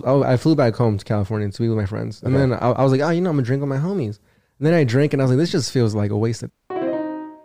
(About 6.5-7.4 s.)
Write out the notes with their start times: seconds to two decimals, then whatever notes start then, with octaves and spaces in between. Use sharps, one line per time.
6.70 F#4
6.76 E4
6.81 C4
6.87 D#5
6.93 D#4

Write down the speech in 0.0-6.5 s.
I, I flew back home to California to be with my friends, and Okay. then I, I was like, oh, you know, I'm gonna drink with my homies. And then I drank, and I was like, this just feels like a waste of